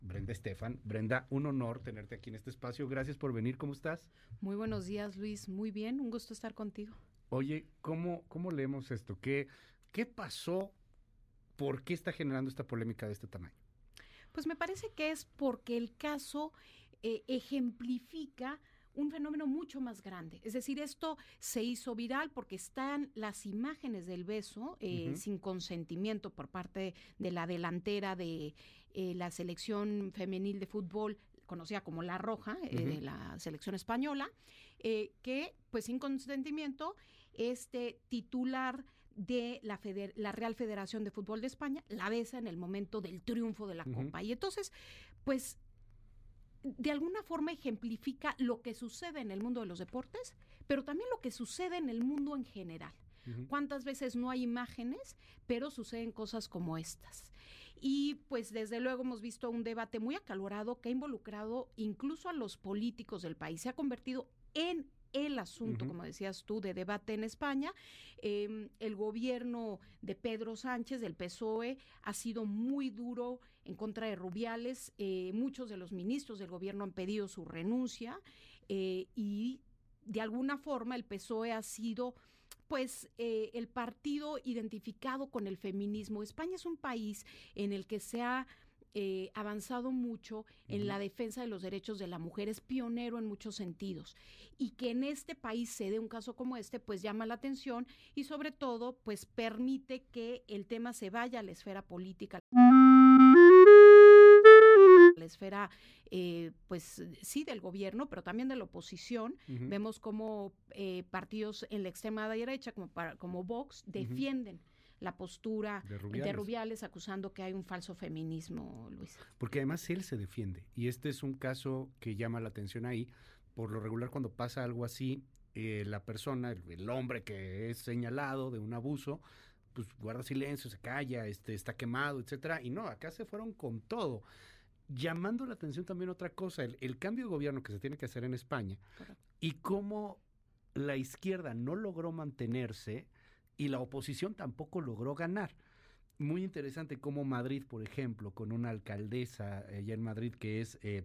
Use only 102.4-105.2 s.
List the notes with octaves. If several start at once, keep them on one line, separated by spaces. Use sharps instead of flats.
B3
C4
C4
F4
F#4
G#4
A4
A4
G4
F#4
F4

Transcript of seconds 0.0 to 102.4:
Brenda Estefan. Brenda, un honor tenerte aquí en este espacio. Gracias por venir. ¿Cómo estás? Muy buenos días, Luis. Muy bien. Un gusto estar contigo. Oye, ¿cómo, cómo leemos esto? ¿Qué, ¿Qué pasó? ¿Por qué está generando esta polémica de este tamaño? Pues me parece que es porque el caso eh, ejemplifica un fenómeno mucho más grande. Es decir, esto se hizo viral porque están las imágenes del beso eh, sin consentimiento por parte de la delantera de eh, la selección femenil de fútbol conocida como La Roja, eh, de la selección española, que pues sin consentimiento este titular de la, la, Real Federación de Fútbol de España la besa en el momento del triunfo de la Copa. Y entonces, pues de alguna forma ejemplifica lo que sucede en el mundo de los deportes, pero también lo que sucede en el mundo en general. ¿Cuántas veces no hay imágenes, pero suceden cosas como estas? Y pues desde luego hemos visto un debate muy acalorado que ha involucrado incluso a los políticos del país. Se ha convertido en el asunto, como decías tú, de debate en España. Em, el gobierno de Pedro Sánchez, del PSOE, ha sido muy duro en contra de Rubiales. Eh, muchos de los ministros del gobierno han pedido su renuncia eh, y de alguna forma el PSOE ha sido pues eh, el partido identificado con el feminismo. España es un país en el que se ha eh, avanzado mucho en la defensa de los derechos de la mujer, es pionero en muchos sentidos. Y que en este país se dé un caso como este, pues llama la atención y sobre todo, pues permite que el tema se vaya a la esfera política, a